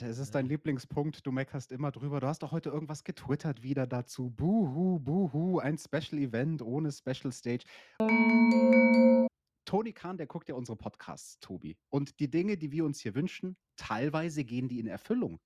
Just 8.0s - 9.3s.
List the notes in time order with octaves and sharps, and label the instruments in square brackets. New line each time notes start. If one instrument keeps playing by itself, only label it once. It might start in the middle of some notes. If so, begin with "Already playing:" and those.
Already playing: [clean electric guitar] A3
[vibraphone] A#3
A#3
C5
A#3
C5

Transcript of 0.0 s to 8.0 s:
Es ist dein Lieblingspunkt. Du meckerst immer drüber. Du hast doch heute irgendwas getwittert wieder dazu. Buhu, buhu, ein Special Event ohne Special Stage.